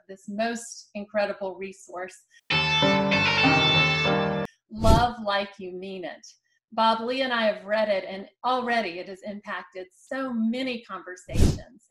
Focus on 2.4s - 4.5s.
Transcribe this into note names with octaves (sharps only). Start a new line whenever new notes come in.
D#2 A4
D3 G3
G1 A4
A#4
A4
F2 C3 D#3
D#2
D#3 G3 A#3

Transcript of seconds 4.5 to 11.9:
Love Like You Mean It. Bob Lee and I have read it, and already it has impacted so many conversations.